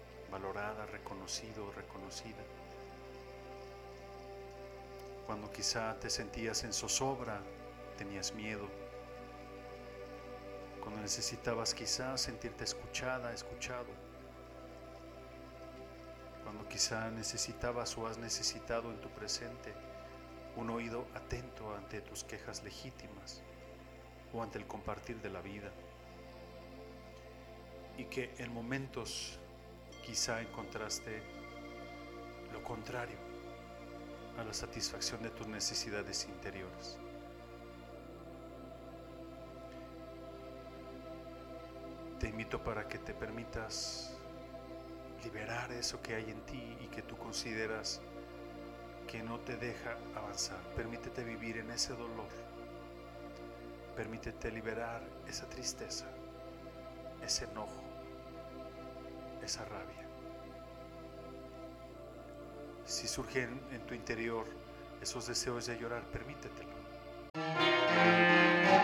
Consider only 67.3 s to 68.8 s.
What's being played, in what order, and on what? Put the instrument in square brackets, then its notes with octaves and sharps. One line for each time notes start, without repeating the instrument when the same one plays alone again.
[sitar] D#3
[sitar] B2 D#4 [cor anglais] F4
[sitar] G#2 [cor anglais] F3
[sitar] G2
A2 F#3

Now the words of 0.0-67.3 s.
valorada, reconocido, reconocida. Cuando quizá te sentías en zozobra, tenías miedo. Cuando necesitabas quizá sentirte escuchada, escuchado cuando quizá necesitabas o has necesitado en tu presente un oído atento ante tus quejas legítimas o ante el compartir de la vida. Y que en momentos quizá encontraste lo contrario a la satisfacción de tus necesidades interiores. Te invito para que te permitas liberar eso que hay en ti y que tú consideras que no te deja avanzar. Permítete vivir en ese dolor. Permítete liberar esa tristeza, ese enojo, esa rabia. Si surgen en tu interior esos deseos de llorar, permítetelo.